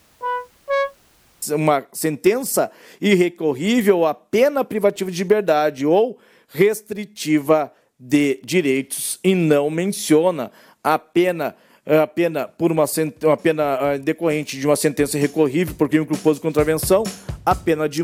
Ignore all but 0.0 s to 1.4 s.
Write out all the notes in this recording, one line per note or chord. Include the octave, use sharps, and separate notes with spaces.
B4
C#5